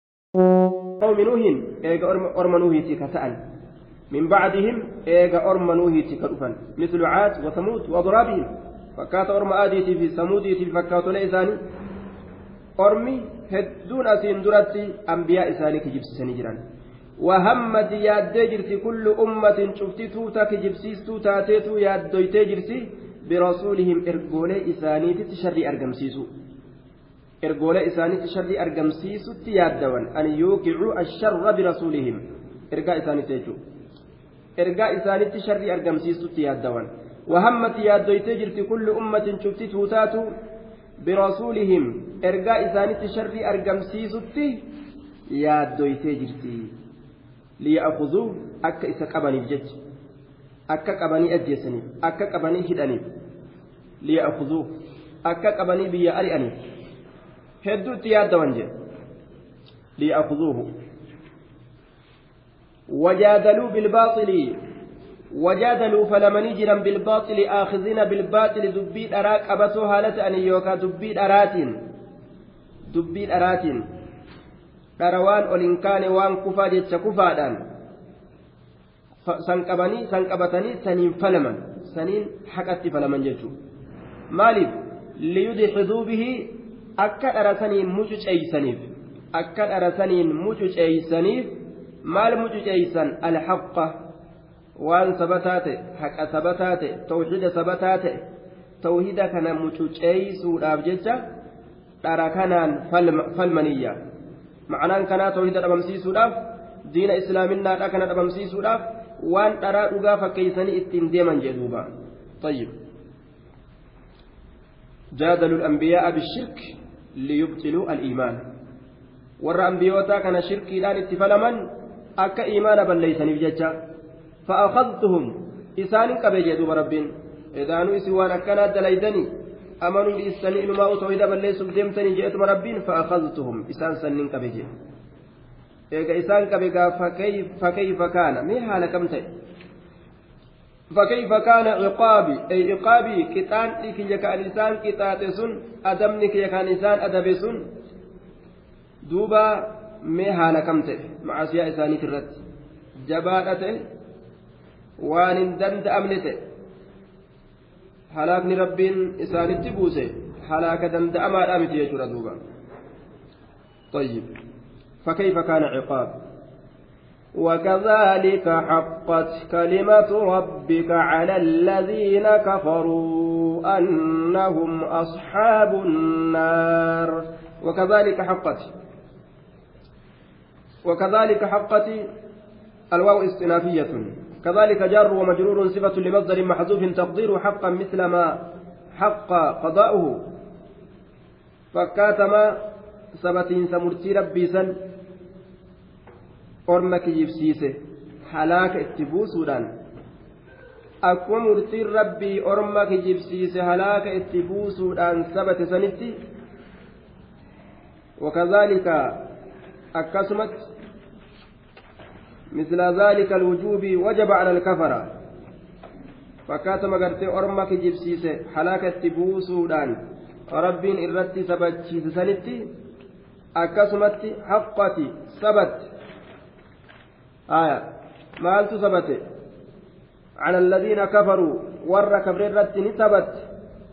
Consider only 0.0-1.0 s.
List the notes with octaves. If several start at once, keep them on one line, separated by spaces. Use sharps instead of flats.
F#3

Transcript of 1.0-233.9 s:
qawmi nuuhin eega orma nuuhiiti ka orma nuuhiiti ka dhufan mislu caad wa samuud wa adraabihim fakkaata orma aadiitii fi samuudiitii fakkaatolee isaanii ormi hedduun asiin duratti ambiyaa isaanii kijibsiisanii jiran وهمت يادي جرتي كل أمة شفتي توتا كجبسيس توتا تيتو يادويتي جرتي برسولهم إرجولي إسانيتي شري أرجمسيسو إرجولي إسانيتي شري أرجمسيسو تيادوان أن يوقعوا الشر برسولهم إرجاء إسانيتي جو إرجاء إسانيتي شري أرجمسيسو تيادوان وهمت يادويتي جرتي كل أمة شفتي توتاتو برسولهم إرجاء إسانيتي شري أرجمسيسو يادويتي جرتي ليأخذوا أكا إسا قبني بجد akka qabanii ajjeesaniif akka qabanii hidhaniif. Liya'khuduu akka qabanii biyya ari'aniif. Hedduutti yaaddawan jedhe liya'kuzuuhu وجادلوا بالباطل وجادلوا فلمني جرا بالباطل آخذين بالباطل دبي أراك أبتو هالة أن يوكا دبي أراتين دبي أراتين dharawaan ol hin kaane waan kufaa jecha kufaadhaan san qabanii san qabatanii saniin falaman saniin haqatti falaman jechuudha maaliif liyudxiduu bihi akka dharasaniin mucuceeysaniif akka dharasaniin mucuceeysaniif maal mucuceeysan alhaqa waan sabataa ta'e haqa sabataa ta'e tawxiida sabataa ta'e tawhida kana mucuceeysuudhaaf jecha dhara kanaan falmaniyya ma'anaan kanaa tawhida dhabamsiisuudhaaf diina islaaminaadha kana dhabamsiisuudhaaf waan dharaa dhugaa fakkeeysanii ittiin deeman jedhuuba طيب جادلوا الأنبياء بالشرك ليبطلوا الإيمان warra ambiyootaa kana shirkiidhaan itti falaman akka iimaana balleeysaniif jecha fa'aakadtuhum isaanin qabe jee duba rabbiin edaanuu isin waan akkanaa dalaydanii amanuu dhiistanii inumaa utoo hida balleessuuf deemtanii jeetuma rabbiin fa'aakadtuhum isaan sannin qabe jee eega isaan qabe gaa fakkeeyfa kaana mee haala kam ta'e فكيف كان عقابي أي عقابي كتان كي كان إنسان كتاتسون أدمني كي كان إنسان أدبسون دوبا mee haala kam ta'e macasiyaa isaaniit irratti jabaadha ta'e waan hin danda'amne ta'e halaakni rabbiin isaanitti buuse halaaka danda'amaadhaa miti jechuudha duuba طيب فكيف كان عقاب وكذلك حقت كلمة ربك على الذين كفروا أنهم أصحاب النار وكذلك حقت وكذلك حقت الواو استنافية كذلك جار ومجرور صفة لمصدر محذوف تقدير حقا مثل ما حق قضاؤه فكاتما سبتين سمرتي ربي سن orma kijibsiise halaaka itti buusuudhaan akkuma murtiin rabbii orma kijibsiise halaaka itti buusuudhaan sabate sanitti wakazaalika akkasumatti مثل ذلك الوجوب وجب على الكفرة fakkaatuma gartee orma kijibsiise halaakatti buusuudhaan rabbiin irratti sabachiisanitti akkasumatti haqqati sabatti aya maaltu sabate على الذين كفروا ور كبر الرت نسبت